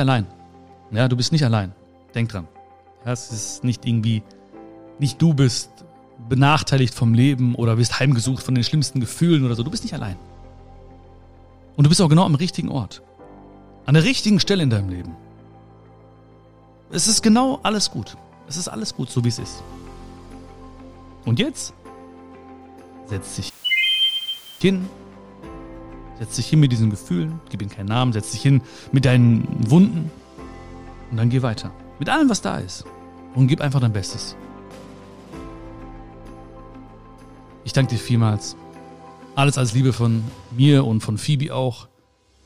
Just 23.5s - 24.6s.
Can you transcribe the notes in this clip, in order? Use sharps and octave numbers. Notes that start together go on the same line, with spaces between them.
F#7
C7
D#7
G7